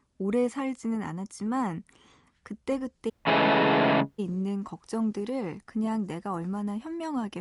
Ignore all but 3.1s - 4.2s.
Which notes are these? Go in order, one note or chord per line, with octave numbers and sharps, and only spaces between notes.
C#3 E3 G#3 A3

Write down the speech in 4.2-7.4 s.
있는 걱정들을 그냥 내가 얼마나 현명하게